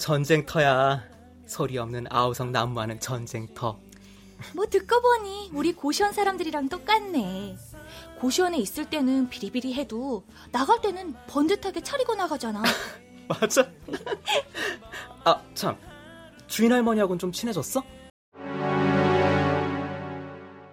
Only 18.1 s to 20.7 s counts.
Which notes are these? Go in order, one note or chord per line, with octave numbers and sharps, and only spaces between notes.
F#2 D3 G3 C#4 F#4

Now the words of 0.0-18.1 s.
전쟁터야. 소리 없는 아우성 난무하는 전쟁터. 뭐 듣고 보니 우리 고시원 사람들이랑 똑같네. 고시원에 있을 때는 비리비리해도 나갈 때는 번듯하게 차리고 나가잖아. 맞아. 아, 참. 주인 할머니하고는 좀 친해졌어?